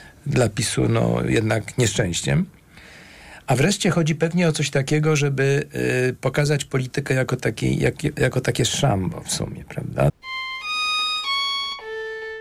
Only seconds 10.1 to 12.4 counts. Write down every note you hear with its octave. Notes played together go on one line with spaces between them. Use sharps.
C6
D#6
C#6
A4